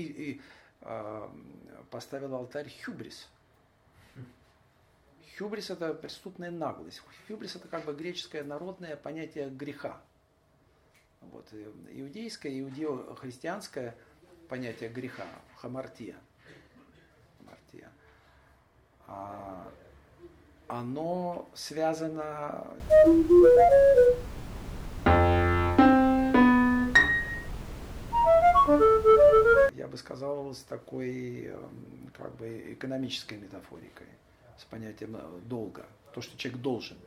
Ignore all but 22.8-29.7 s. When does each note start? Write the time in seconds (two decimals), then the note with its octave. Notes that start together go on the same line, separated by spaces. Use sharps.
22.90 D#5
23.05 E4
23.29 F4
23.43 B4
23.58 F5
23.70 C#5
23.96 B4
25.06 F2
25.78 C4
26.34 B3
26.95 A#6
28.13 A#5
28.25 E5
28.41 F5
28.54 C#6
28.67 D4
28.79 A4
29.03 A4
29.17 D5
29.31 A4
29.43 A#4
29.55 C#5